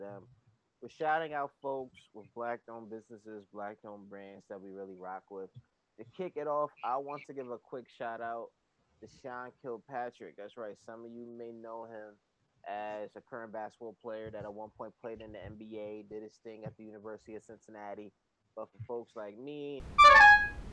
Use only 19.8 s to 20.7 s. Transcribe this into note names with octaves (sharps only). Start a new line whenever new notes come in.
D6
D5
C#5
A5
G#5